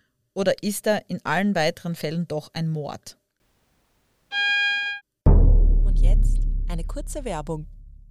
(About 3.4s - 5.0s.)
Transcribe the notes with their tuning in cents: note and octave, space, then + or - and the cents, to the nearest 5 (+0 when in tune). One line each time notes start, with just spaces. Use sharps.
G#5 -40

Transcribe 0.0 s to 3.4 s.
oder ist er in allen weiteren Fällen doch ein Mord?